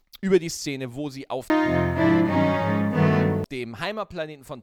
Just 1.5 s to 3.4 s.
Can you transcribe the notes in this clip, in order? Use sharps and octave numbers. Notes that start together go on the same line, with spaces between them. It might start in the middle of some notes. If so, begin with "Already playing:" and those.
Already playing: D#4 F4
F2 C3 F3
G#2 F3 D4 E4
G2 D#3 F#3 C#4 D#4
G#2 F3
G2 D#3 F#3 A3 B3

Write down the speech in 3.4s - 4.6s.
dem Heimatplaneten von